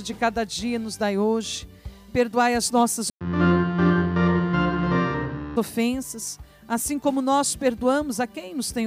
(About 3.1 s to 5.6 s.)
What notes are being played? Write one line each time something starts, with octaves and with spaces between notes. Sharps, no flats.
F2
D4
F3 C4 F4
F3
F2 D4 G4
F2
F3 A#4 D5
F3
D2 C5 F5
F3
C5
C3 A#4 D5
D2
D2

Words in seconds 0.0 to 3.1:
de cada dia nos dai hoje. Perdoai as nossas